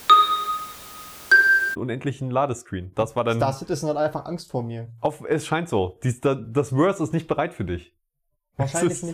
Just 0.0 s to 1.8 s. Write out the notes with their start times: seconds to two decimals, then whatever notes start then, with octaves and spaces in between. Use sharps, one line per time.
0.10 D#6
1.31 G6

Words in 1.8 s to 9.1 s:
unendlichen Ladescreen. Das war dann, Star Citizen hat einfach Angst vor mir. auf, es scheint so, Dies, da, das Verse ist nicht bereit für dich. Wahrscheinlich nicht.